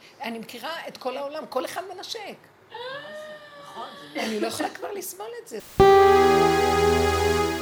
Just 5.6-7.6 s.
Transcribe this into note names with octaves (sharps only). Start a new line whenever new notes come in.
E2 G4 G#4